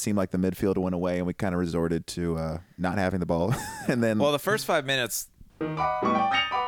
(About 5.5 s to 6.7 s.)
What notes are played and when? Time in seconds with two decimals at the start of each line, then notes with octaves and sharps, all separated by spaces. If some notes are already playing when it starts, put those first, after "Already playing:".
5.61 D#3
5.77 D#5 F#5 B5 D6
6.02 A2 G3 B3 D#5 C#6
6.15 D5 G5
6.31 D#6 G6 A6 A#6 C#7 F7
6.51 B4 F#5 B5 D6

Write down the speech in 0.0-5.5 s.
seemed like the midfield went away, and we kind of resorted to uh, not having the ball. and then, Well, the first five minutes,